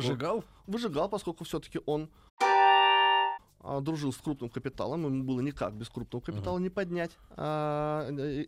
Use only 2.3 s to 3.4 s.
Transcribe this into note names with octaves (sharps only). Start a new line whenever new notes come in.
G4 B4 D5 G5 A5 A#5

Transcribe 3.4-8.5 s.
а, дружил с крупным капиталом, ему было никак без крупного капитала не поднять а, э,